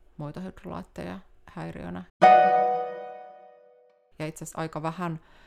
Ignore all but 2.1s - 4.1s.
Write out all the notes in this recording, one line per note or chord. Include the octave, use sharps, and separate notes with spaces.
B4 D5 D#5 F#5